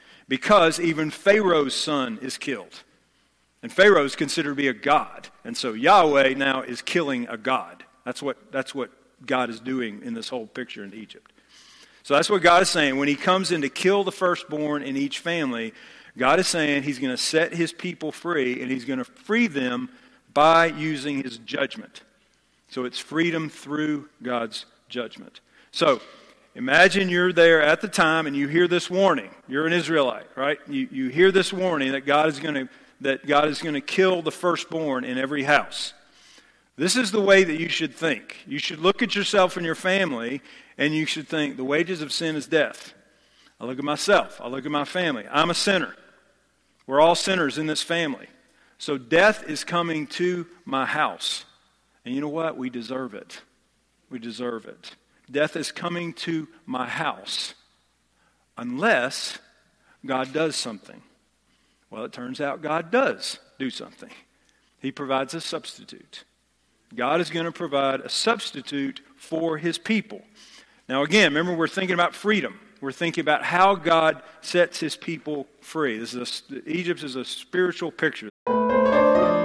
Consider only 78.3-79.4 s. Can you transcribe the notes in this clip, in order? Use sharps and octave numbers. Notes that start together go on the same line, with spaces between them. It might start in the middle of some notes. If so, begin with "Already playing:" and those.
A3 B4
A3 C5
C#5
D4 C5 D5
F3 D#5
D5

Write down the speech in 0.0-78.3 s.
because even Pharaoh's son is killed. And Pharaoh is considered to be a god. And so Yahweh now is killing a god. That's what, that's what God is doing in this whole picture in Egypt. So that's what God is saying. When he comes in to kill the firstborn in each family, God is saying he's going to set his people free and he's going to free them by using his judgment. So it's freedom through God's judgment. So imagine you're there at the time and you hear this warning. You're an Israelite, right? You, you hear this warning that God is going to that God is going to kill the firstborn in every house. This is the way that you should think. You should look at yourself and your family and you should think the wages of sin is death. I look at myself. I look at my family. I'm a sinner. We're all sinners in this family. So death is coming to my house. And you know what? We deserve it. We deserve it. Death is coming to my house unless God does something. Well, it turns out God does do something. He provides a substitute. God is going to provide a substitute for his people. Now, again, remember, we're thinking about freedom. We're thinking about how God sets his people free. This is a, Egypt is a spiritual picture.